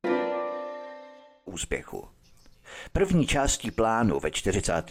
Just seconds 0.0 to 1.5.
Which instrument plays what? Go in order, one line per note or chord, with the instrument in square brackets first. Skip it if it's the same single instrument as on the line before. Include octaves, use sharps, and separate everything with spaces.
[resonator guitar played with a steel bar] C4 D4 [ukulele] F4 A#4 B4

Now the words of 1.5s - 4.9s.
úspěchu. První částí plánu ve 40.